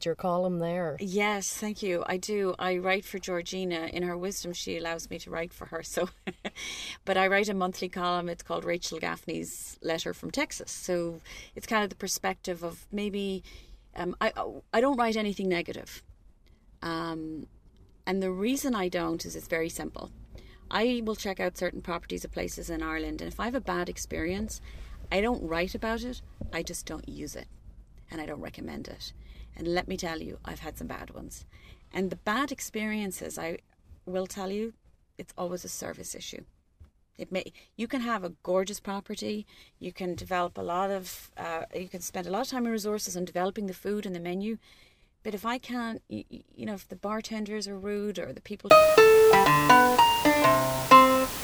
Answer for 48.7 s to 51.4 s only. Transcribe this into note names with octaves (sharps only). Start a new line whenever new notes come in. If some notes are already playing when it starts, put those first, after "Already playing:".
D#5
A4
G3
D3
B3
A#5
D4
C3
C4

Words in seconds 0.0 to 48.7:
your column there. Yes, thank you. I do. I write for Georgina. In her wisdom, she allows me to write for her. So, but I write a monthly column. It's called Rachel Gaffney's Letter from Texas. So it's kind of the perspective of maybe um, I I don't write anything negative. Um, and the reason I don't is it's very simple. I will check out certain properties of places in Ireland, and if I have a bad experience, I don't write about it, I just don't use it, and I don't recommend it. And let me tell you, I've had some bad ones. And the bad experiences, I will tell you, it's always a service issue. It may you can have a gorgeous property, you can develop a lot of, uh, you can spend a lot of time and resources on developing the food and the menu, but if I can't, you, you know, if the bartenders are rude or the people